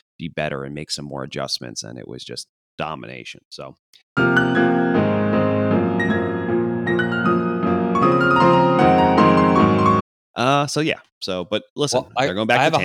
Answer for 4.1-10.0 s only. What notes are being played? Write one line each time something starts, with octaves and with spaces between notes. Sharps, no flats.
C3 F3 A#3 F6
F#6
C3 F3 A#3 G#6
G#2 D#3 G#3 C4
G#2 D#3 G#3 C4
F#2 F3 A#3
A#6
F#2 F3 A#3 G#6
A#2 F3 A#3
A#2 F3 A#3 A#6
F#6
F6
F#2 F3 A#3 D#6
F#2 F3 A#3
C#6
C#3 F3 C4 D#6
D#6
F6
D#6
A#5
C#3 F3 C4 C6
A#5
F2 D#3 G#3 C4 F#5
A#5
F2 D#3 G#3 C4 C6
C6
G#2 D#3 F#3 C#6
C6
C#6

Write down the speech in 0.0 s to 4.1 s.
be better and make some more adjustments and it was just domination so